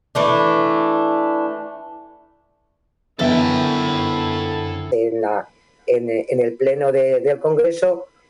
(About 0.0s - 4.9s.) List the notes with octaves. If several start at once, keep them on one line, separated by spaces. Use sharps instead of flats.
E3 A3 D4
F#2 D3 B3 E4 A4 E5 G5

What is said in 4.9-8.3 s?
en, la, en, el pleno de- del Congreso,